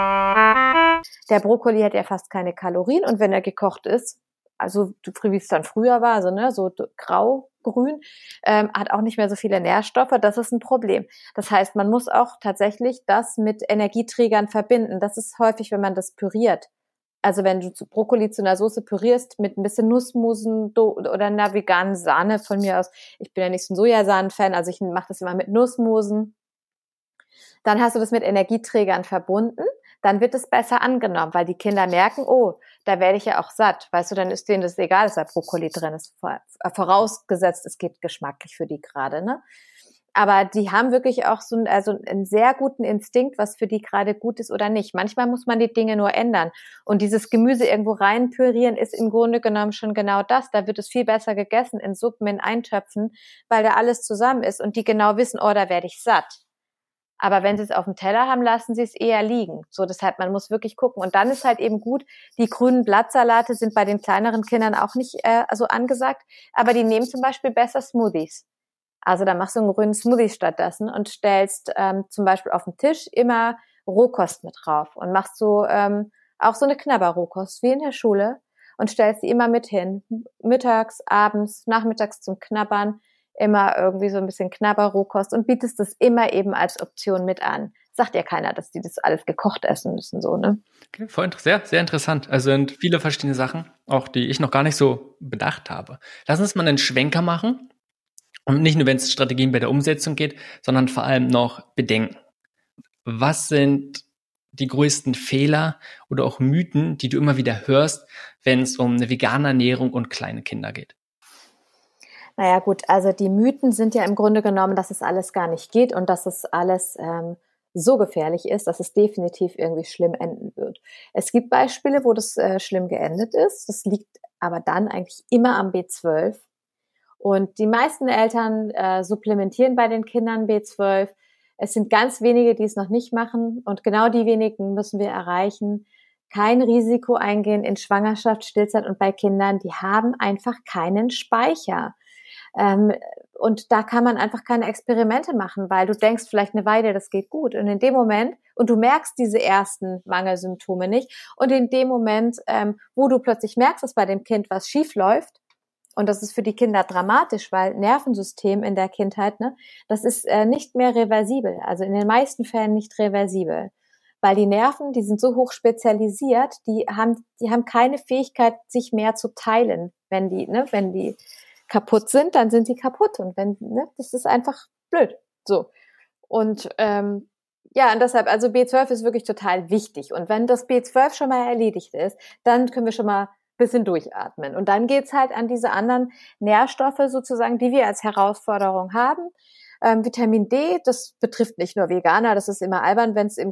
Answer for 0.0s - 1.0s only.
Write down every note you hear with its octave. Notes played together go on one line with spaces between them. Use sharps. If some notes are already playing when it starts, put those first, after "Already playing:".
Already playing: G3
A3
C4
E4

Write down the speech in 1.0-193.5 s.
Der Brokkoli hat ja fast keine Kalorien und wenn er gekocht ist, also wie es dann früher war, so, ne, so grau, grün, ähm, hat auch nicht mehr so viele Nährstoffe. Das ist ein Problem. Das heißt, man muss auch tatsächlich das mit Energieträgern verbinden. Das ist häufig, wenn man das püriert. Also wenn du Brokkoli zu einer Soße pürierst mit ein bisschen Nussmusen oder einer veganen Sahne von mir aus. Ich bin ja nicht so ein Sojasahnen-Fan, also ich mache das immer mit Nussmusen. Dann hast du das mit Energieträgern verbunden dann wird es besser angenommen, weil die Kinder merken, oh, da werde ich ja auch satt. Weißt du, dann ist denen das egal, dass da Brokkoli drin ist. Vorausgesetzt, es geht geschmacklich für die gerade, ne? Aber die haben wirklich auch so einen, also einen sehr guten Instinkt, was für die gerade gut ist oder nicht. Manchmal muss man die Dinge nur ändern. Und dieses Gemüse irgendwo reinpürieren ist im Grunde genommen schon genau das. Da wird es viel besser gegessen in Suppen, in Eintöpfen, weil da alles zusammen ist und die genau wissen, oh, da werde ich satt. Aber wenn sie es auf dem Teller haben, lassen sie es eher liegen. So, deshalb, man muss wirklich gucken. Und dann ist halt eben gut, die grünen Blattsalate sind bei den kleineren Kindern auch nicht äh, so angesagt, aber die nehmen zum Beispiel besser Smoothies. Also da machst du einen grünen Smoothie stattdessen und stellst ähm, zum Beispiel auf dem Tisch immer Rohkost mit drauf und machst so ähm, auch so eine Knabberrohkost wie in der Schule und stellst sie immer mit hin. Mittags, abends, nachmittags zum Knabbern immer irgendwie so ein bisschen Knabberrohkost und bietest das immer eben als Option mit an. Sagt ja keiner, dass die das alles gekocht essen müssen, so, ne? Okay, voll sehr, sehr interessant. Also sind viele verschiedene Sachen, auch die ich noch gar nicht so bedacht habe. Lass uns mal einen Schwenker machen. Und nicht nur, wenn es Strategien bei der Umsetzung geht, sondern vor allem noch Bedenken. Was sind die größten Fehler oder auch Mythen, die du immer wieder hörst, wenn es um eine vegane Ernährung und kleine Kinder geht? Naja gut, also die Mythen sind ja im Grunde genommen, dass es alles gar nicht geht und dass es alles ähm, so gefährlich ist, dass es definitiv irgendwie schlimm enden wird. Es gibt Beispiele, wo das äh, schlimm geendet ist. Das liegt aber dann eigentlich immer am B12. Und die meisten Eltern äh, supplementieren bei den Kindern B12. Es sind ganz wenige, die es noch nicht machen. Und genau die wenigen müssen wir erreichen. Kein Risiko eingehen in Schwangerschaft, Stillzeit und bei Kindern, die haben einfach keinen Speicher. Ähm, und da kann man einfach keine Experimente machen, weil du denkst vielleicht eine Weile, das geht gut. Und in dem Moment, und du merkst diese ersten Mangelsymptome nicht, und in dem Moment, ähm, wo du plötzlich merkst, dass bei dem Kind was schief läuft, und das ist für die Kinder dramatisch, weil Nervensystem in der Kindheit, ne, das ist äh, nicht mehr reversibel. Also in den meisten Fällen nicht reversibel. Weil die Nerven, die sind so hoch spezialisiert, die haben, die haben keine Fähigkeit, sich mehr zu teilen, wenn die, ne, wenn die kaputt sind, dann sind sie kaputt. Und wenn, ne, das ist einfach blöd. So. Und ähm, ja, und deshalb, also B12 ist wirklich total wichtig. Und wenn das B12 schon mal erledigt ist, dann können wir schon mal bisschen durchatmen. Und dann geht's halt an diese anderen Nährstoffe sozusagen, die wir als Herausforderung haben. Ähm, Vitamin D, das betrifft nicht nur Veganer, das ist immer albern, wenn es im